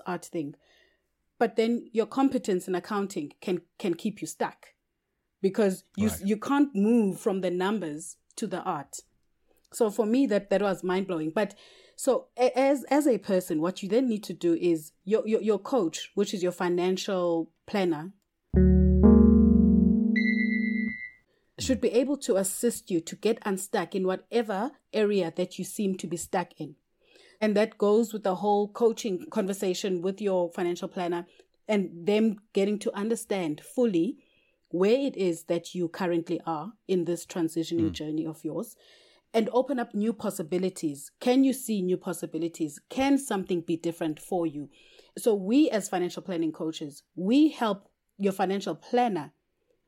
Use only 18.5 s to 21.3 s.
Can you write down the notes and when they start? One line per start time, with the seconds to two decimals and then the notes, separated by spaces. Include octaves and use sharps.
18.54 D2 F#3
19.03 G#3 A#3
20.16 B6 C7